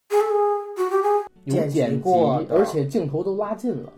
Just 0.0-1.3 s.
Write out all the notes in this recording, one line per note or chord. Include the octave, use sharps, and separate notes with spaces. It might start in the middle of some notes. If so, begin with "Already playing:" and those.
G#4
A4
G#4
F#4
G4
G#4